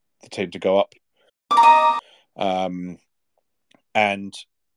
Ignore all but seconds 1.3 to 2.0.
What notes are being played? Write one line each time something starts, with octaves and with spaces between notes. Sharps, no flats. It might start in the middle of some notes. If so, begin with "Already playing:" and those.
D6
A#5
D#5